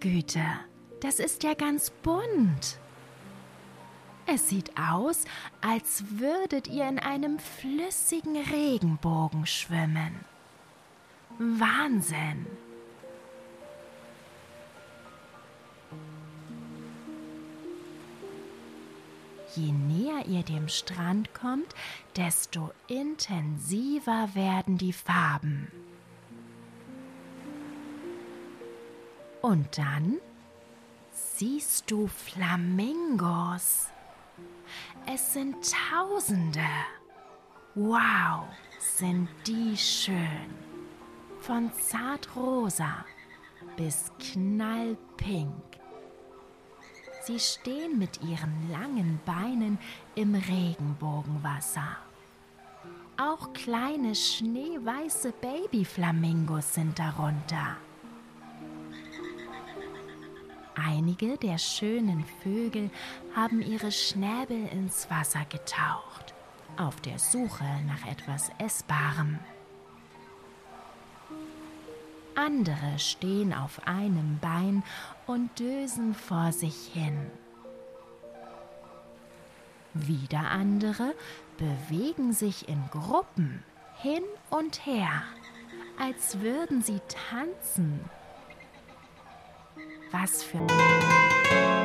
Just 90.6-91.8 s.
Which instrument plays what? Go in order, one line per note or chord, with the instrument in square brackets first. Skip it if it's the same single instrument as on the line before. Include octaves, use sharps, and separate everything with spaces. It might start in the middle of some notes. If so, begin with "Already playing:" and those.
Already playing: [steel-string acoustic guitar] G#2 E3 A3 D4 F#4
[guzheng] B4
C5
B4
B4
C5
C5
C#5
[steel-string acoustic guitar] A#2 F#3 A3 C#4 [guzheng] C5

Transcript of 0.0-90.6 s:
Güte, das ist ja ganz bunt. Es sieht aus, als würdet ihr in einem flüssigen Regenbogen schwimmen. Wahnsinn! Je näher ihr dem Strand kommt, desto intensiver werden die Farben. Und dann siehst du Flamingos. Es sind Tausende. Wow, sind die schön. Von zartrosa bis knallpink. Sie stehen mit ihren langen Beinen im Regenbogenwasser. Auch kleine schneeweiße Babyflamingos sind darunter. Einige der schönen Vögel haben ihre Schnäbel ins Wasser getaucht, auf der Suche nach etwas Essbarem. Andere stehen auf einem Bein und dösen vor sich hin. Wieder andere bewegen sich in Gruppen hin und her, als würden sie tanzen. Was für